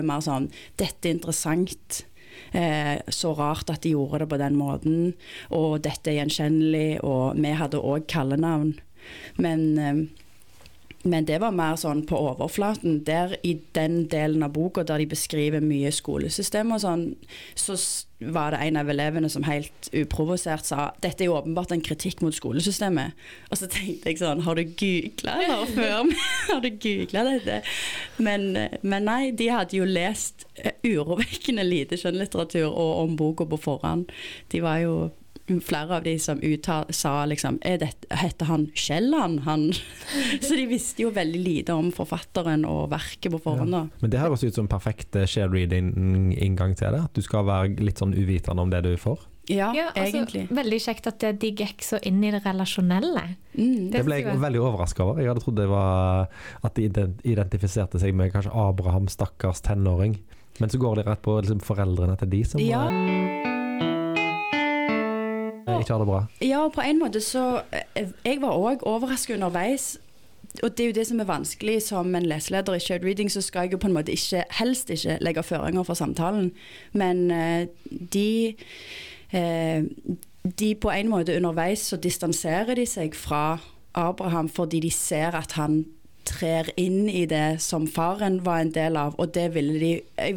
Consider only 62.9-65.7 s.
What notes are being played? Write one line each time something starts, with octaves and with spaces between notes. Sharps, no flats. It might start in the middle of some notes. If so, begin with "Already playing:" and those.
Already playing: F#3 A4
D4
B3
E3
G#4
D4
A3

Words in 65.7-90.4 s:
eh, ikke har det bra. Ja, på en måte så eh, Jeg var òg overrasket underveis. Og det er jo det som er vanskelig som en leseleder i shared reading, så skal jeg jo på en måte ikke, helst ikke legge føringer for samtalen. Men eh, de De på en måte underveis så distanserer de seg fra Abraham fordi de ser at han trer inn i det som faren var en del av, og det ville de jeg